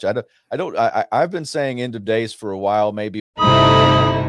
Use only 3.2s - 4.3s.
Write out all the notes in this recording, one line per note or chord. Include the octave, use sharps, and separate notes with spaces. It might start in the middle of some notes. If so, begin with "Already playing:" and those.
G1 C3 A3 D#4 E4 B5 D#6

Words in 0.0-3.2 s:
I don't, I don't, I, I've been saying end of days for a while, maybe,